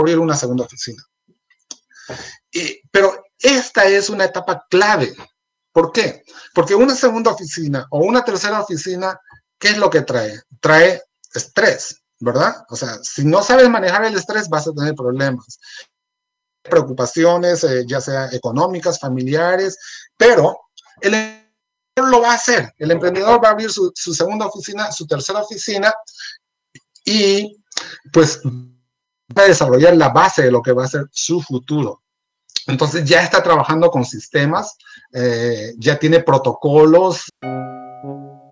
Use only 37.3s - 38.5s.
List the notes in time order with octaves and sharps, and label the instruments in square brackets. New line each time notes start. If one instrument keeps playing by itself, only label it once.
[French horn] C3 [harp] D#5 F#5
[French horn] C#3